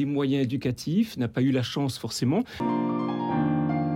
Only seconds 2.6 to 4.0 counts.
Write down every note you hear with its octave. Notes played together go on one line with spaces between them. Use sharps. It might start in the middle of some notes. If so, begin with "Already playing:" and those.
Already playing: C3 F3 A#3 D4 A#5
C6
D6
C6
G#5
A#5
F2 D#3 A#3 D4 G5
F5